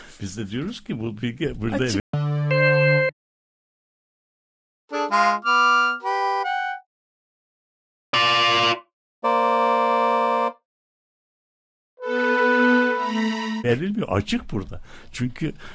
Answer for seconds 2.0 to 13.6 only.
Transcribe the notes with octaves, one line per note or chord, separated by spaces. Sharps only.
D3
C5
D4 G#4 A4
G#3 F4 F5
B3 D6 F6
G4 B4
F#5 G5
F4 D5
A#3 C5 D5
B3 A4 B4
A3 A#5 B5